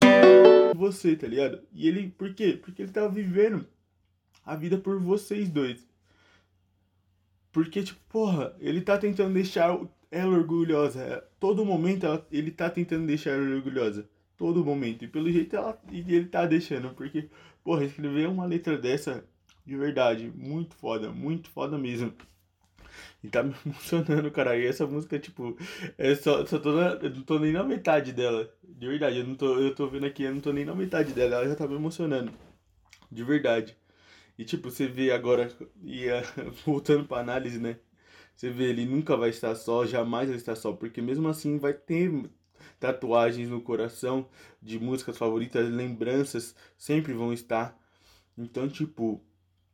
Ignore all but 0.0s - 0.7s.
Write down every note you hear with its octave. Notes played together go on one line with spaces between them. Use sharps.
G3 B3
F#4
A4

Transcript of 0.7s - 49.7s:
você, tá ligado? E ele, por quê? Porque ele tá vivendo a vida por vocês dois. Porque, tipo, porra, ele tá tentando deixar ela orgulhosa. Todo momento ela, ele tá tentando deixar ela orgulhosa. Todo momento. E pelo jeito ela, ele tá deixando. Porque, porra, escrever uma letra dessa, de verdade, muito foda, muito foda mesmo. E tá me emocionando, cara. E essa música, tipo, é só, só tô na, eu não tô nem na metade dela. De verdade, eu não tô, eu tô vendo aqui, eu não tô nem na metade dela. Ela já tá me emocionando. De verdade. E tipo, você vê agora, e, uh, voltando pra análise, né? Você vê, ele nunca vai estar só, jamais vai estar só, porque mesmo assim vai ter tatuagens no coração de músicas favoritas, lembranças sempre vão estar. Então, tipo,